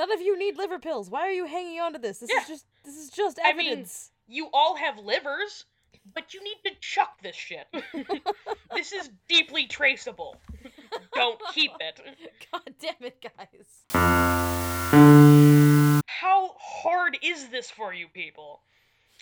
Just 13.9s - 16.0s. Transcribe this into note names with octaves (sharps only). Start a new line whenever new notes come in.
F2
D3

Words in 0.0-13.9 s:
None of you need liver pills. Why are you hanging on to this? This Yeah. is just this is just I mean, evidence. You all have livers, but you need to chuck this shit. this is deeply traceable. Don't keep it. God damn it, guys.